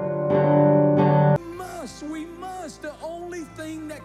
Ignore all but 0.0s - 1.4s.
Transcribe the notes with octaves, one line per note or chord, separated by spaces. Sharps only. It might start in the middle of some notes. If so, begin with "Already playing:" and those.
Already playing: G2 D3 F#3 F4
G2 D3 F#3
G2 D3 F#3